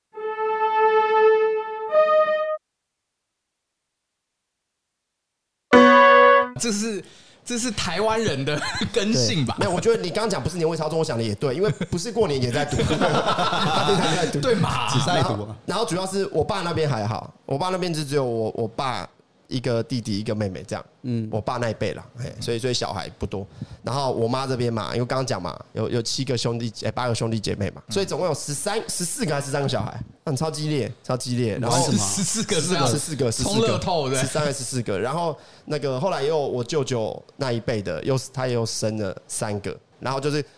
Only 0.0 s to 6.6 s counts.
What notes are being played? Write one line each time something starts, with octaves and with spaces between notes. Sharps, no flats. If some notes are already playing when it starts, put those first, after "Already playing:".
A4
D#5
B3 C#5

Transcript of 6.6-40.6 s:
这是这是台湾人的根性吧？没有，我觉得你刚刚讲不是年味超重，我想的也对，因为不是过年也在赌，对嘛？只在赌，然后主要是我爸那边还好，我爸那边就只有我我爸。一个弟弟，一个妹妹，这样。嗯，我爸那一辈了，哎，所以所以小孩不多。然后我妈这边嘛，因为刚刚讲嘛，有有七个兄弟，哎，八个兄弟姐妹嘛，所以总共有十三、十四个还是十三个小孩，很超激烈，超激烈。然后十四个，十四个，十四个，十四个，十三个，十四个。然后那个后来又我舅舅那一辈的，又他又生了三个，然后就是。